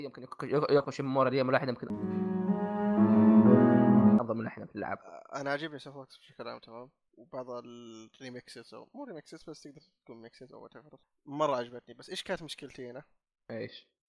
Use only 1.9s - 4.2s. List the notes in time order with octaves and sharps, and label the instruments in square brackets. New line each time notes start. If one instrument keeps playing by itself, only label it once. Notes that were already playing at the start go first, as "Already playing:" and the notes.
Already playing: [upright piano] G#2
[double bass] F#3
G#3
[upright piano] A2 [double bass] A3
[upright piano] G#2
A2
[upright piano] B2 [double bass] G#3
[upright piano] G#2
A2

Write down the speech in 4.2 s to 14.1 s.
أفضل من إحنا في اللعب. أنا عاجبني ووركس بشكل عام تمام؟ وبعض الريمكسز أو مو ريمكسز بس تقدر تكون ميكسز أو whatever. مرة عجبتني بس إيش كانت مشكلتي هنا؟ إيش؟